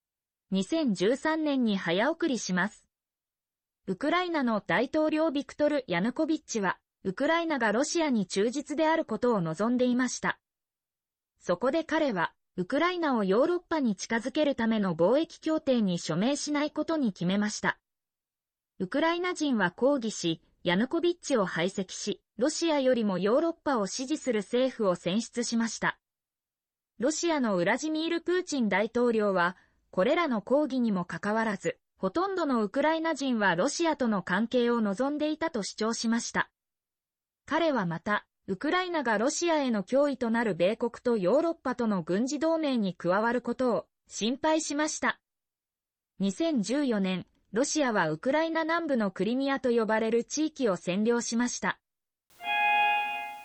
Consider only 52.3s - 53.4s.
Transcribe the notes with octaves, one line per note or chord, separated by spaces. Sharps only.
F5 G#5